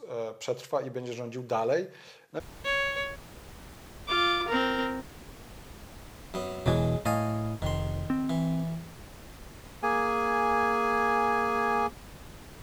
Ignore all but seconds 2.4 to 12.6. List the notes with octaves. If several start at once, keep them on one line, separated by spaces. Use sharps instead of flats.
C#5
F4 D6
C4 A#4
F#2 B3
E1 B2 E3 F#3 G#3
A2 D#5 F5 G#5
F1 D#3 C6
C4
E3
A#3 G#4 G#5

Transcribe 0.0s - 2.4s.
e, przetrwa i będzie rządził dalej. No